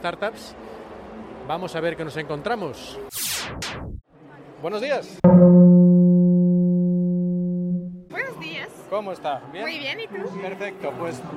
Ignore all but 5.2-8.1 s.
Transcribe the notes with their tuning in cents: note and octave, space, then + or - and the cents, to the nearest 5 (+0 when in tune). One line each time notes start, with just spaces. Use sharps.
F3 +30